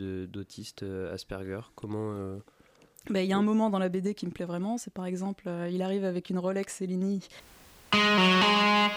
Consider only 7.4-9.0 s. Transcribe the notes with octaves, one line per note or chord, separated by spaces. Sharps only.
G#3
F#3
G#3